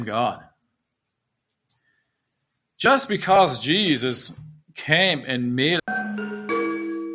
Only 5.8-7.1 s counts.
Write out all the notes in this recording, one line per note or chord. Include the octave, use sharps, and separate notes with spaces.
G#3
G#4
E4 A#4